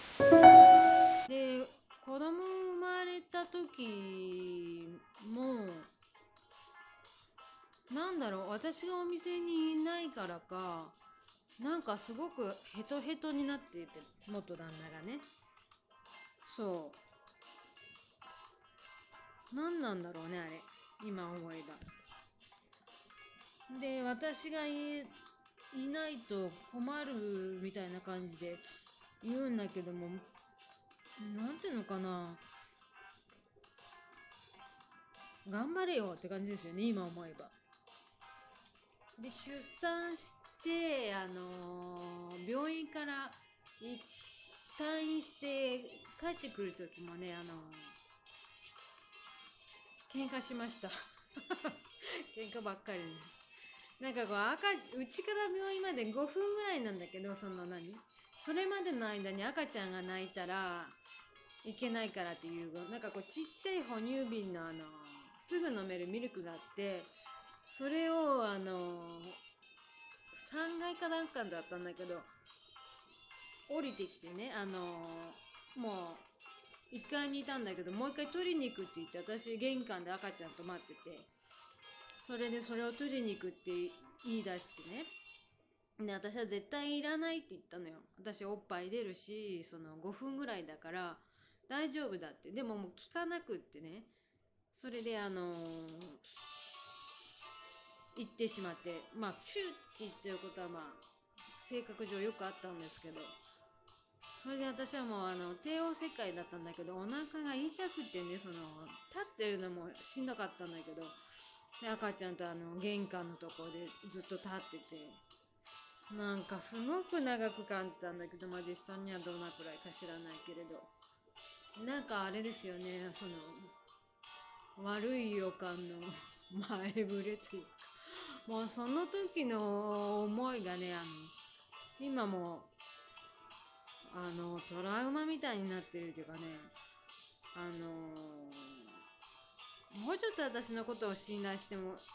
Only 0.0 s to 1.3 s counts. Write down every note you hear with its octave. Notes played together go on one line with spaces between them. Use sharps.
C#5
E4
F#5